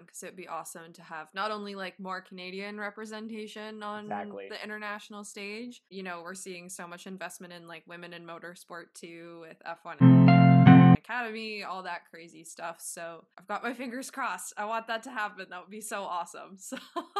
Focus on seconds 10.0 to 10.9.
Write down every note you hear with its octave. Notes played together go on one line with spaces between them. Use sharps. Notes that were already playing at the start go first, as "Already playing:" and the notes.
Already playing: C3 F3 A3 C4
F5
C3 F3 A3 C4 F#5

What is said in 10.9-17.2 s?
Academy, all that crazy stuff. So I've got my fingers crossed. I want that to happen. That would be so awesome. So.